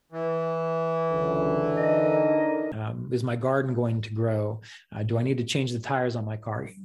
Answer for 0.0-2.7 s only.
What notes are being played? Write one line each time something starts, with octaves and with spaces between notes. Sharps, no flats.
E3
C#2 F#2 D3
D4 D#4 A#4 D#5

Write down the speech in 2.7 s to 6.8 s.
Um, is my garden going to grow? Uh, do I need to change the tires on my car?